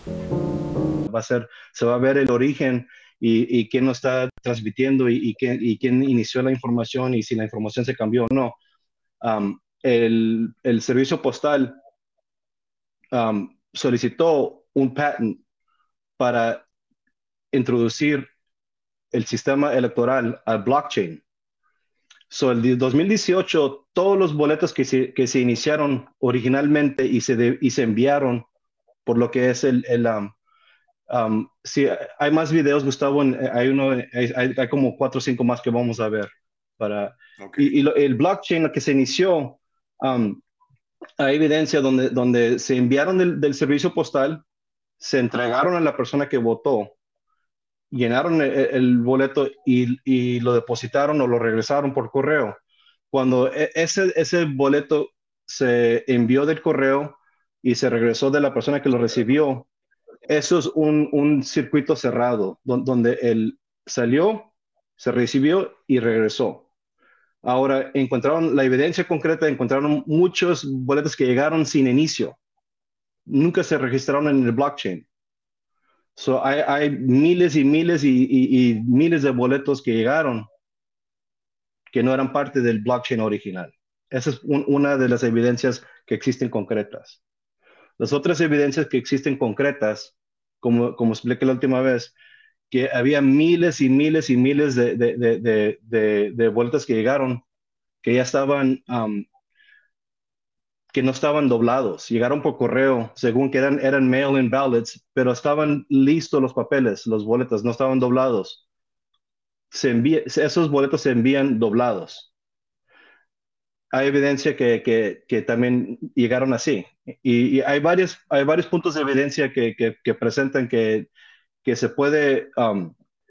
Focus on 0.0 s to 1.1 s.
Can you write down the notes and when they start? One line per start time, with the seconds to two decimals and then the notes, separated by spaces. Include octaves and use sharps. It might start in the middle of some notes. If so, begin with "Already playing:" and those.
0.07 E1
0.30 D#2 D3 F3
0.52 E1
0.75 D#2 D3 F3